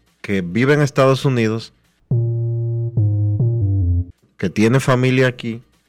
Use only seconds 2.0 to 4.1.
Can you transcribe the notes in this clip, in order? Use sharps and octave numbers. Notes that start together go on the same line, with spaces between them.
A#2
G#2
A#2
G2
F2